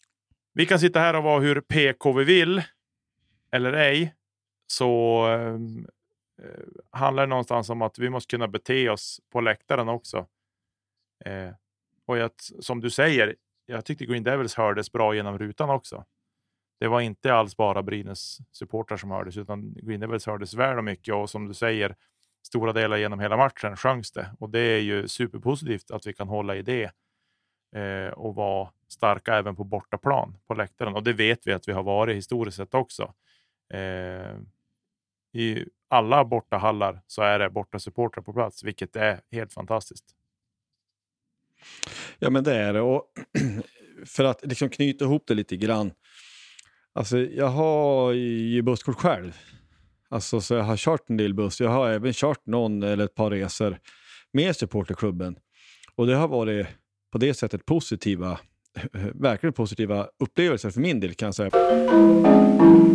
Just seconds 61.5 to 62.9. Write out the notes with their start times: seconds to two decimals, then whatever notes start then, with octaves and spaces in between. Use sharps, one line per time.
61.53 F#4 G4 A#4 C5 F5
61.69 A#3 C5
61.88 G#3 E4 B4 B5
62.07 F3
62.24 G#3 C4 C#4 D#4 G#4 D5
62.59 E3 F#3 G#3 C#4 E4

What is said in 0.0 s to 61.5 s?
vi kan sitta här och vara hur PK vi vill, eller ej. Så ehm, eh, handlar det någonstans om att vi måste kunna bete oss på läktaren också. Eh, och jag, som du säger, jag tyckte Green Devils hördes bra genom rutan också. Det var inte alls bara Brynäs supportrar som hördes, utan Green Devils hördes väl och mycket och som du säger, stora delar genom hela matchen sjöngs det och det är ju superpositivt att vi kan hålla i det eh, och vara starka även på bortaplan på läktaren och det vet vi att vi har varit historiskt sett också. Eh, I alla bortahallar så är det borta supportrar på plats, vilket är helt fantastiskt. Ja, men det är det. Och för att liksom knyta ihop det lite grann. Alltså, jag har ju busskort själv. Alltså, så jag har kört en del buss. Jag har även kört någon eller ett par resor med supporterklubben. Och det har varit på det sättet positiva, verkligen positiva upplevelser för min del kan jag säga.